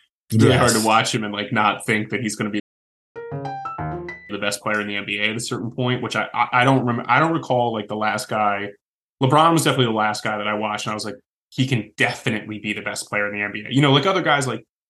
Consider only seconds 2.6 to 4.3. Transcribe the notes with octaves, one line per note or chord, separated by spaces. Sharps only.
A#4
C#3
G5
E6
D#2
F3
B6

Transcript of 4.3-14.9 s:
the best player in the NBA at a certain point. Which I I, I don't remember. I don't recall like the last guy. LeBron was definitely the last guy that I watched, and I was like, he can definitely be the best player in the NBA. You know, like other guys like